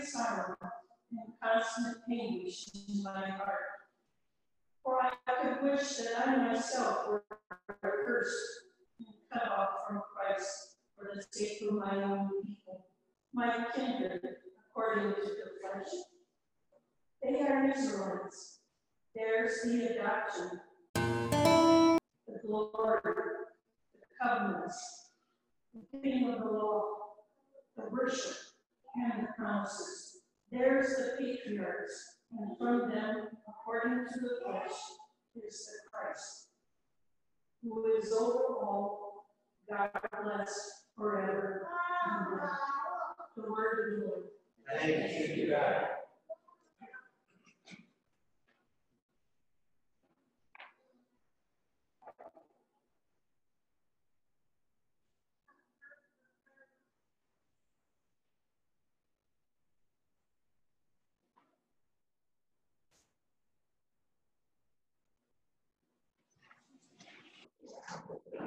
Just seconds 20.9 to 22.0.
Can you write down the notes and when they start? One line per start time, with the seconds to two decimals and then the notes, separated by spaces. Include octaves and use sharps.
20.95 A#2
21.32 D4
21.45 E4